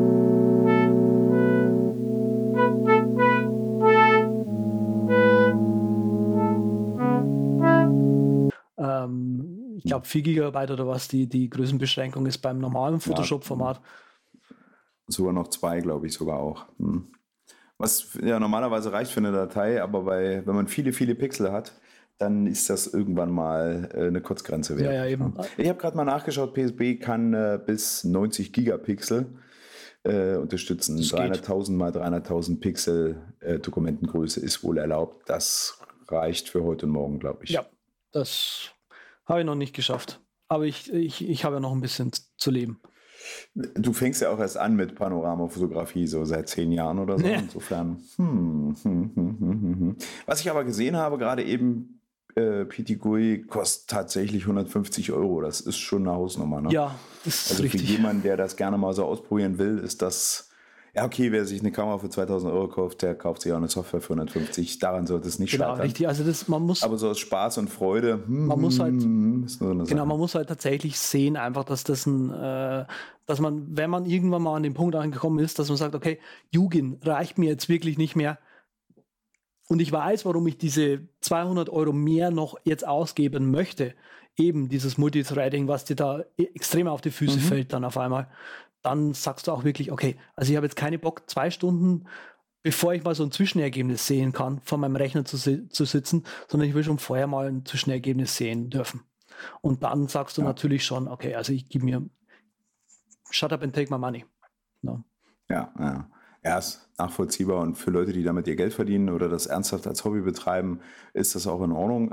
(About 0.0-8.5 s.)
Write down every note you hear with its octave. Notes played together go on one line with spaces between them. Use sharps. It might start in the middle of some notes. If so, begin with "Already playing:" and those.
Already playing: B2 F#3 A3
A4
B4
B2 A3
B4
A4
B4
A4
A2 G#3
B4
A4
C#3 G#3 B3
E4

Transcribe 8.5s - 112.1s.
Ähm, ich glaube 4 Gigabyte oder was die, die Größenbeschränkung ist beim normalen Photoshop-Format. Ja, sogar noch zwei, glaube ich, sogar auch. Hm. Was ja normalerweise reicht für eine Datei, aber bei, wenn man viele, viele Pixel hat, dann ist das irgendwann mal äh, eine Kurzgrenze wert. Ja, ja, eben. Ich habe gerade mal nachgeschaut, PSB kann äh, bis 90 Gigapixel äh, unterstützen. 300.000 mal 300.000 Pixel äh, Dokumentengröße ist wohl erlaubt. Das reicht für heute und morgen, glaube ich. Ja, das habe ich noch nicht geschafft. Aber ich, ich, ich habe ja noch ein bisschen zu leben. Du fängst ja auch erst an mit Panoramafotografie, so seit zehn Jahren oder so. Ja. Insofern. Hm, hm, hm, Was ich aber gesehen habe, gerade eben, äh, Pitigui kostet tatsächlich 150 Euro. Das ist schon eine Hausnummer. Ne? Ja, das ist also richtig. für jemanden, der das gerne mal so ausprobieren will, ist das Ja, okay, wer sich eine Kamera für 2000 Euro kauft, der kauft sich auch eine Software für 150. Daran sollte es nicht genau, scheitern. Richtig, also das, man muss. Aber so aus Spaß und Freude. Hm, man muss halt. Hm, so genau, man muss halt tatsächlich sehen, einfach, dass das ein, äh, dass man, wenn man irgendwann mal an den Punkt angekommen ist, dass man sagt, okay, Jugend reicht mir jetzt wirklich nicht mehr. Und ich weiß, warum ich diese 200 Euro mehr noch jetzt ausgeben möchte. Eben dieses Multithreading, was dir da e-, extrem auf die Füße mhm. fällt dann auf einmal dann sagst du auch wirklich, okay, also ich habe jetzt keine Bock, zwei Stunden, bevor ich mal so ein Zwischenergebnis sehen kann, vor meinem Rechner zu, zu sitzen, sondern ich will schon vorher mal ein Zwischenergebnis sehen dürfen. Und dann sagst du ja. natürlich schon, okay, also ich gebe mir, shut up and take my money. No. Ja, ja. Ja, ist nachvollziehbar und für Leute, die damit ihr Geld verdienen oder das ernsthaft als Hobby betreiben, ist das auch in Ordnung.